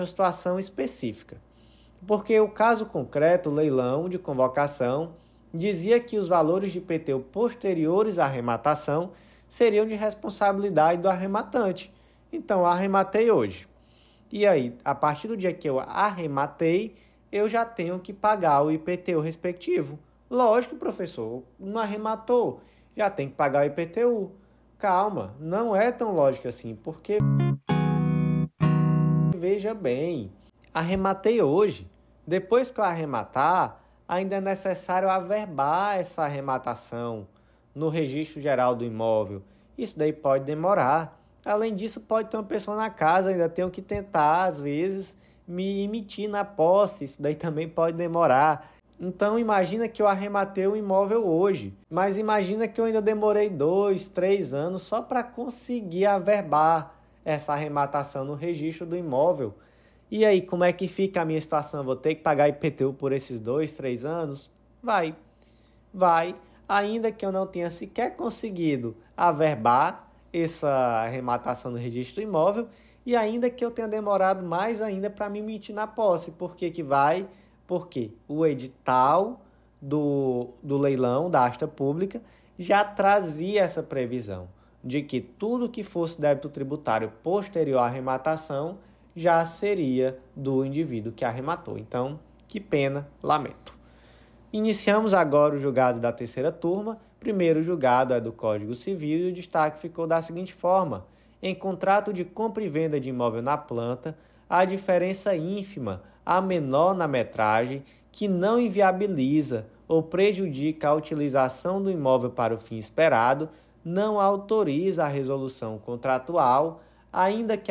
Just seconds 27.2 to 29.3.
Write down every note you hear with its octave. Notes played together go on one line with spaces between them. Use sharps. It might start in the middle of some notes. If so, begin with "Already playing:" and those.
Already playing: C#2 C#3 G#3
F4
D#2 D#3 F#3 B3 G#4
D#2 D#3 F#3 B3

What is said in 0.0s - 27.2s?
uma situação específica, porque o caso concreto, o leilão de convocação, dizia que os valores de IPTU posteriores à arrematação seriam de responsabilidade do arrematante. Então, arrematei hoje. E aí, a partir do dia que eu arrematei, eu já tenho que pagar o IPTU respectivo. Lógico, professor, não arrematou, já tem que pagar o IPTU. Calma, não é tão lógico assim, porque